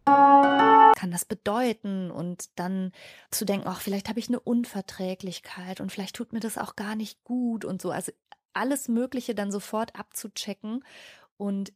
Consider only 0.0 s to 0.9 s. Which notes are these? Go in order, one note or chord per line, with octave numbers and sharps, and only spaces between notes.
C#4
F#5
A4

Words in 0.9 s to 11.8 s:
kann das bedeuten und dann zu denken, ach, vielleicht habe ich eine Unverträglichkeit und vielleicht tut mir das auch gar nicht gut und so. Also alles Mögliche dann sofort abzuchecken und